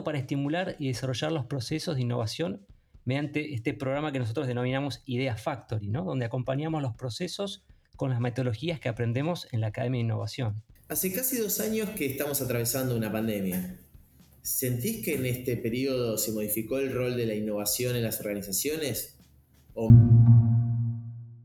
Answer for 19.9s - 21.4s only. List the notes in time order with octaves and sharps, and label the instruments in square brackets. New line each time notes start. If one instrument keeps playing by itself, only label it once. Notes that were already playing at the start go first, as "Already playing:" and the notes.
Already playing: [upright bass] A#2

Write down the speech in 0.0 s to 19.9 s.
para estimular y desarrollar los procesos de innovación mediante este programa que nosotros denominamos Idea Factory, ¿no? donde acompañamos los procesos con las metodologías que aprendemos en la Academia de Innovación. Hace casi dos años que estamos atravesando una pandemia. ¿Sentís que en este periodo se modificó el rol de la innovación en las organizaciones? ¿O